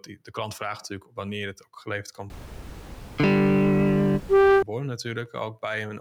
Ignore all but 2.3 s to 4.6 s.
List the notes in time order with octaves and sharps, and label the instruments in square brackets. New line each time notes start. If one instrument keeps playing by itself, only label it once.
[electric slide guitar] D3 G3
[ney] G4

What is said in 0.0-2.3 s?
de klant vraagt natuurlijk wanneer het ook geleverd kan